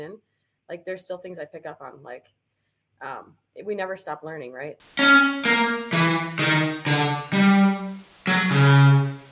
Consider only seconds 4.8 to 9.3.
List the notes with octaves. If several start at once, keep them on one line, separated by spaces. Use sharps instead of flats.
C#4
A#3
E3
D#3
D3
G3
F#3
C#3